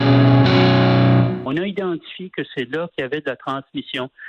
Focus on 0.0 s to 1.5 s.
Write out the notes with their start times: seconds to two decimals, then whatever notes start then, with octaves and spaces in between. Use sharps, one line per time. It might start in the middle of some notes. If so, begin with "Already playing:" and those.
Already playing: B2 F#3 C#4 G#4
0.44 B2 F#3 C#4 F#4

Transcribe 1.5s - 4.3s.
On a identifié que c'est là qu'il y avait de la transmission.